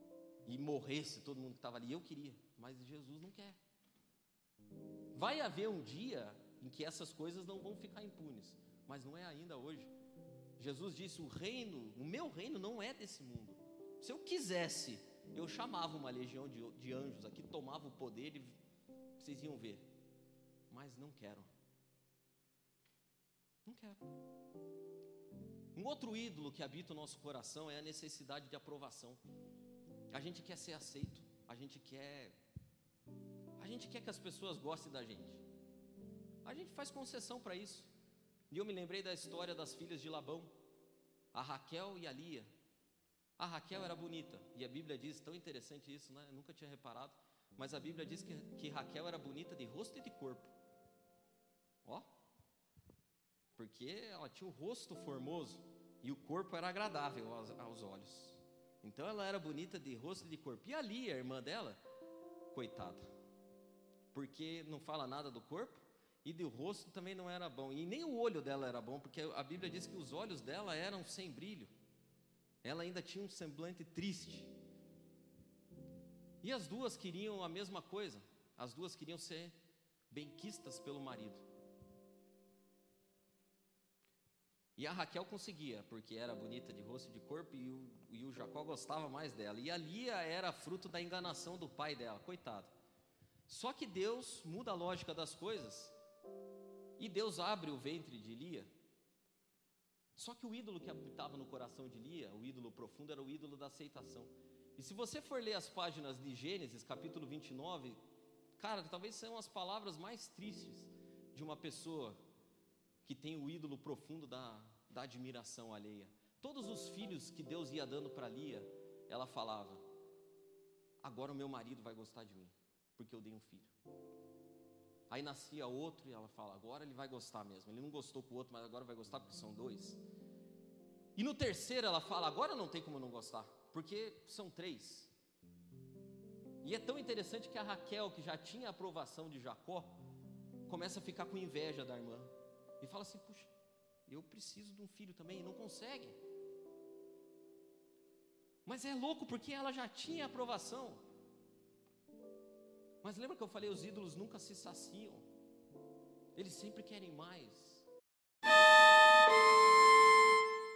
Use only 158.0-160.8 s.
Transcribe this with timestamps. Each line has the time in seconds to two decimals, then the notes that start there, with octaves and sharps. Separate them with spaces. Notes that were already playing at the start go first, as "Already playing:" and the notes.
158.45 D#5 A5
159.30 A4 C6